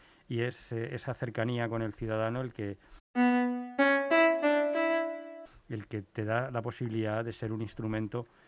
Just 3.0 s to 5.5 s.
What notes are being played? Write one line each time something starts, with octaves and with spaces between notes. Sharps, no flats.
B3
C#4
E4
D4
E4